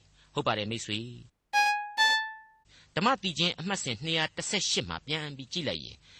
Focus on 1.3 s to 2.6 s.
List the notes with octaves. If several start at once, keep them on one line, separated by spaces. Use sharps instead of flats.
G#5
A5